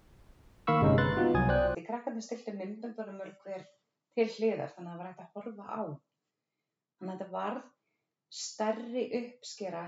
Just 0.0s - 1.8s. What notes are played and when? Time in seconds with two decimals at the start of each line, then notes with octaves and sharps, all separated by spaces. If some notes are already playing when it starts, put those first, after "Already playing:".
0.67 D#3 A#3 F5 B5 C#6 E6
0.81 G1 C3 G#3 C#4 D#4
0.98 B4 C6 F#6 A6
1.17 B3 D#4 F4 F#4
1.34 C2 F#3 G#5 D#6 G#6
1.49 C5 D5 G5 F#6